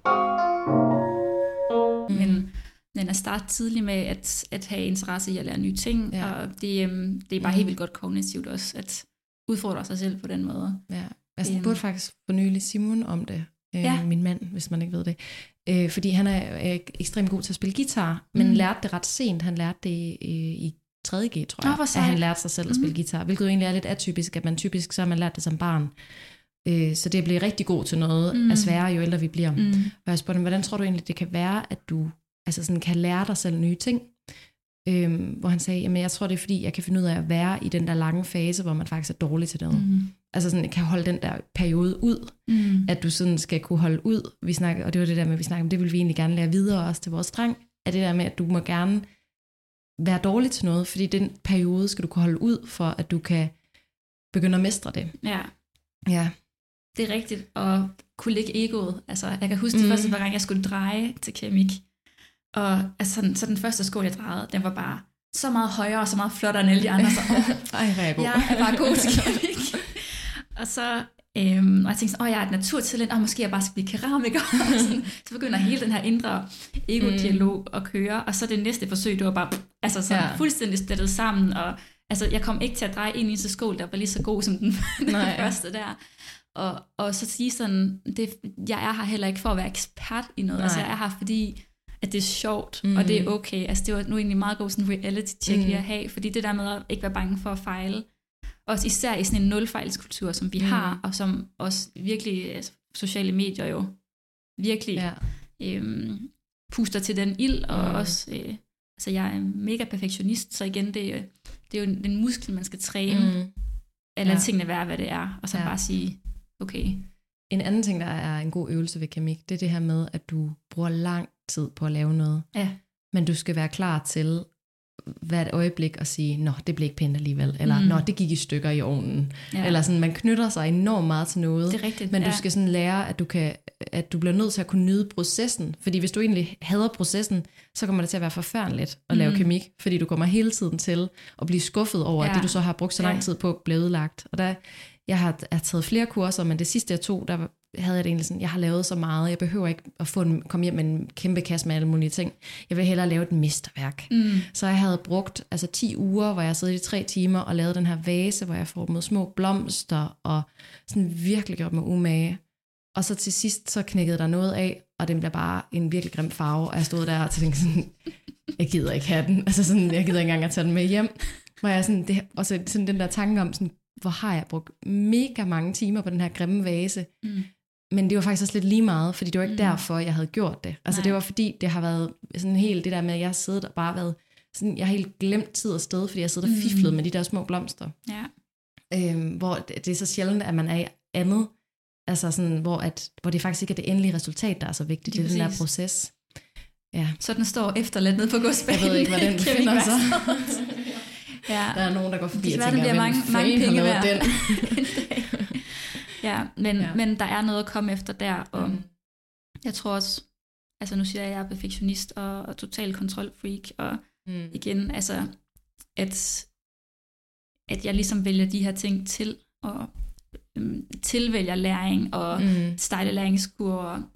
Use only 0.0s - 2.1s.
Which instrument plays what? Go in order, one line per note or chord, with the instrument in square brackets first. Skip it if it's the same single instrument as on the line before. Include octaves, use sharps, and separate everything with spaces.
[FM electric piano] G#3 C4 F#4 [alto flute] F5 [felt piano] C#6 D#6 F6
[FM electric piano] F4
[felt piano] G#2 C3 A#3 [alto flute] C#5
[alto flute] C#5 [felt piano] A#5
[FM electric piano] A#3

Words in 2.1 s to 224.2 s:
mm. men, men at starte tidligt med at, at have interesse i at lære nye ting, Ja. og det, øhm, det er bare Mm. helt vildt godt kognitivt også, at udfordre sig selv på den måde. Ja. Altså, jeg Øhm. burde faktisk for nylig Simon om det. Øh, Ja. Min mand, hvis man ikke ved det. Øh, fordi han er, er ekstremt god til at spille guitar, men Mm. lærte det ret sent. Han lærte det øh, i 3G, tror jeg, hvor at han lærte sig selv at spille Mhm. guitar, hvilket jo egentlig er lidt atypisk, at man typisk, så har man lært det som barn. Øh, så det bliver rigtig god til noget, mm. Mm. er sværere, jo ældre vi bliver. Mm. Og jeg spurgte ham, hvordan tror du egentlig, det kan være, at du altså sådan, kan lære dig selv nye ting? Øhm, hvor han sagde, jamen jeg tror, det er fordi, jeg kan finde ud af at være i den der lange fase, hvor man faktisk er dårlig til noget. Mm. Altså sådan, kan holde den der periode ud, Mm. at du sådan skal kunne holde ud. Vi snakker, og det var det der med, at vi snakker om, det vil vi egentlig gerne lære videre også til vores dreng, at det der med, at du må gerne være dårlig til noget, fordi den periode skal du kunne holde ud, for at du kan begynde at mestre det. Ja, Ja. det er rigtigt. Og kunne lægge egoet. Altså, jeg kan huske Mm. første par gange, jeg skulle dreje til keramik. Og altså, så den første skål, jeg drejede, den var bare så meget højere og så meget flottere end alle de andre. Så, Ej, hvor er jeg god. jeg er bare god til keramik. og så Øhm, og jeg tænkte åh, jeg er et naturtalent, og måske jeg bare skal blive keramiker. Sådan, så begynder hele den her indre ego-dialog mm. at køre, og så det næste forsøg, det var bare pff, altså sådan Ja. fuldstændig stillet sammen, og altså, jeg kom ikke til at dreje ind i en skål, der var lige så god som den, den Nej. første der. Og, og så sige sådan, det, jeg er her heller ikke for at være ekspert i noget, Nej. altså jeg er her fordi, at det er sjovt, Mm. mm. og det er okay. Altså det var nu egentlig meget god sådan reality check Mm. mm. lige at have, fordi det der med at ikke være bange for at fejle, også især i sådan en nulfejlskultur, som vi Mm. mm. har, og som også virkelig altså, sociale medier jo virkelig Ja. øhm, puster til den ild, og Mm. mm. også, øh, altså jeg er mega perfektionist, så igen, det, er- det er jo en muskel, man skal træne, mm. Mm. lade Ja. tingene være, hvad det er, og så Ja. bare sige, okay, En anden ting, der er en god øvelse ved keramik, det er det her med, at du bruger lang tid på at lave noget. ja, Men du skal være klar til hvert øjeblik og sige, nå, det blev ikke pænt alligevel, eller mm. nå, det gik i stykker i ovnen. Ja. Eller sådan, man knytter sig enormt meget til noget. Det er rigtigt, Men du ja. skal sådan lære, at du, kan, at du bliver nødt til at kunne nyde processen. Fordi hvis du egentlig hader processen, så kommer det til at være forfærdeligt at lave Mm. kemik. Fordi du kommer hele tiden til at blive skuffet over, ja. At det du så har brugt så lang tid på, blev ødelagt. Og der, jeg har, jeg har taget flere kurser, men det sidste jeg tog, der havde jeg det egentlig sådan, jeg har lavet så meget, jeg behøver ikke at få en, komme hjem med en kæmpe kasse med alle mulige ting. Jeg vil hellere lave et mesterværk. Mm. Så jeg havde brugt altså 10 uger, hvor jeg sad i tre timer og lavede den her vase, hvor jeg formede små blomster og sådan virkelig gjort mig umage. Og så til sidst, så knækkede der noget af, og den blev bare en virkelig grim farve, og jeg stod der og tænkte sådan, jeg gider ikke have den. Altså sådan, jeg gider ikke engang at tage den med hjem. Hvor jeg sådan, det, og så sådan den der tanke om, sådan, hvor har jeg brugt mega mange timer på den her grimme vase. Mm. Men det var faktisk også lidt lige meget, fordi det var ikke Mm. derfor, jeg havde gjort det. Altså Nej. det var fordi, det har været sådan helt det der med, at jeg har siddet og bare været, sådan, jeg har helt glemt tid og sted, fordi jeg har siddet og Mm. fiflet med de der små blomster. Ja. Øhm, hvor det, det er så sjældent, at man er i andet, altså sådan, hvor, at, hvor det faktisk ikke er det endelige resultat, der er så vigtigt. Det er den der proces. Ja. Så den står efterladt nede på godsbanen. Jeg ved ikke, hvor den befinder sig. ja. Der er nogen, der går forbi Det og tænker, mange, "Hvem mange penge værd. den? Ja, men, ja. Men der er noget at komme efter der, og Mm. mm. jeg tror også, altså nu siger jeg, at jeg er perfektionist og, og total kontrolfreak, og Mm. igen, altså, at, at jeg ligesom vælger de her ting til, og øhm, tilvælger læring, og mm. Mm. stejle læringskurver.